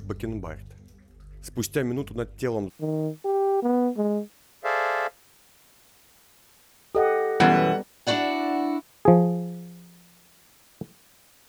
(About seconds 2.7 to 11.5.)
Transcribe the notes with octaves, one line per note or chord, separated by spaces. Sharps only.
D#3
G4
B3
G#3
G#4 A4 C5 D5 E5 F5
G4 A4 D#5 F#5
F#2 B2 E3 G3 B3 F#5
D4 E4 F#4 D5 F#5
F3 G#4